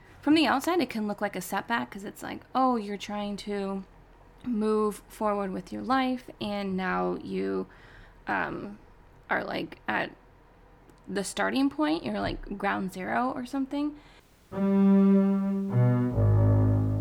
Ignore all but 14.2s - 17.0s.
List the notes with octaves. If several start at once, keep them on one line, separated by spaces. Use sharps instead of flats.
G3
B2
G#1